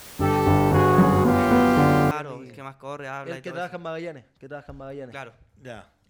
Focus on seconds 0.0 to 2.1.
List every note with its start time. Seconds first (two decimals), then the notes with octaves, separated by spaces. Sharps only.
0.19 G1 G4 A4
0.46 G1
0.72 G1 F#4 G#4
0.98 F#2
1.24 B3 F4 G4
1.51 B3
1.77 D3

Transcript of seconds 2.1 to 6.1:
claro, y- el que más corre, habla. El y que todo trabaja eso. en Magallanes. Que trabaja en Magallanes. Claro. Ya,